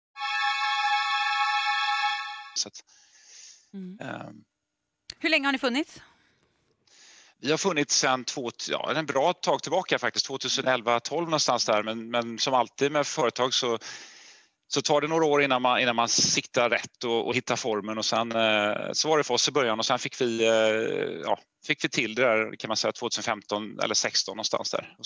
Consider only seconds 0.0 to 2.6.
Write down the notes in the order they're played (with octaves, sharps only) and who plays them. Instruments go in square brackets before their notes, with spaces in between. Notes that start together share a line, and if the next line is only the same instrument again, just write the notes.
[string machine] G#5 C#6 E6 A6